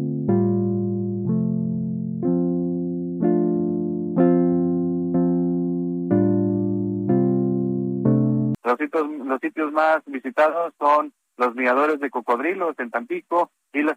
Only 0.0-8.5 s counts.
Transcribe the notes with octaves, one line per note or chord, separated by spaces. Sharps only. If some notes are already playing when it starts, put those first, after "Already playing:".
Already playing: D3 A3 C4 F4
A2 G3 F4
C3 F3 A3
F3 C4 F4
F3 A3 D4 F4
F3 C4 F4
F3 C4 F4
A2 G3 D4 F4
C3 G3 C4 F4
C3 A3 D4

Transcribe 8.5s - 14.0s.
Los sitios, los sitios más visitados son los miradores de cocodrilos en Tampico y las